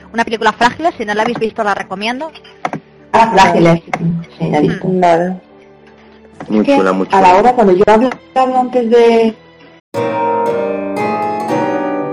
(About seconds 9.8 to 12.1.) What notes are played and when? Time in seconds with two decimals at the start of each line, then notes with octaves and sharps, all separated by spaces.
9.94 A2 F3 A3 C4 D#4 A#4
10.46 F2 D3 G3
10.96 G#2 F3 A3 G#4
11.22 G#4
11.40 F#4
11.48 D3 F#3 B3 D#4 G4